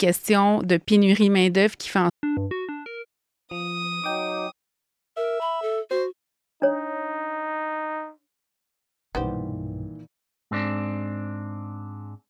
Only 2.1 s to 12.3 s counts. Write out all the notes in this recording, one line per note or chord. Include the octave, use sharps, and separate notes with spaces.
D4
G2
F#4
D4
A#4
F3 D#6
F#3 D#4 G5 D6
A#4 E5
B5
A4
F#4 C5
D4 D#4 C#5
B1 G2 A#2 D#3 E3 B3 G4 C5
G#2 C4 D4